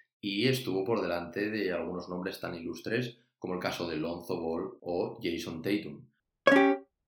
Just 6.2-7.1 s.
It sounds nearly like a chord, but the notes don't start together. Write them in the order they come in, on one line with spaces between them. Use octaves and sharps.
C#5 C#4 G4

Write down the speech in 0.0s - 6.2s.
y estuvo por delante de algunos nombres tan ilustres como el caso de Lonzo Ball o Jason Tatum.